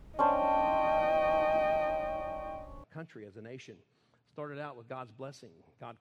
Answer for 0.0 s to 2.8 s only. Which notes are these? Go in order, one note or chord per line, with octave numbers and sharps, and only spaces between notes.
C#4 D4 C5 D#5 G5